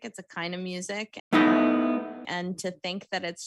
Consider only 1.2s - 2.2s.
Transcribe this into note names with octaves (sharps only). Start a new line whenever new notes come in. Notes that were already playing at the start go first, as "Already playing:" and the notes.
A3 B3 D#4 E4 D#5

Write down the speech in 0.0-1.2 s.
It's a kind of music.